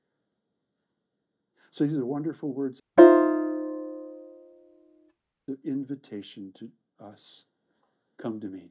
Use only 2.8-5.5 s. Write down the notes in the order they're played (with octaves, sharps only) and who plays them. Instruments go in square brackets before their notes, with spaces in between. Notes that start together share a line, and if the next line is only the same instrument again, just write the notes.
[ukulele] D#4 F4 C5 E5